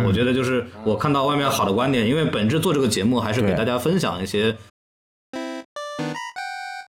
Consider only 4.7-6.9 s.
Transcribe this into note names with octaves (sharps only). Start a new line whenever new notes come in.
C4 E4
D5
D#3 B3 D4
A#5 B5
F#5 G5